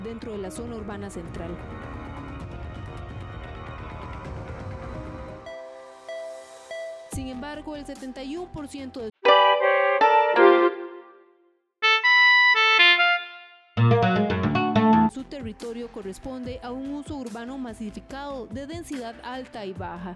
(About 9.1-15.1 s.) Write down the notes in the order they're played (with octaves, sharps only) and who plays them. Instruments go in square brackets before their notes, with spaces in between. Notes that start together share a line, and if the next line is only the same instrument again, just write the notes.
[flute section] G4 G#5 B5 [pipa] B4 D5
[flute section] G4 C5 C#5
[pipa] A4 [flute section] A#4 D5 A5
[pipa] A#3 [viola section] F4 G4 [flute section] C5
[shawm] A4
B5
A4
F4
F5
[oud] A#2
A#3
F#3
G#3
F#2
D2
F#4
A3
E2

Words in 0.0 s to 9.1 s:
dentro de la zona urbana central. Sin embargo, el 71% de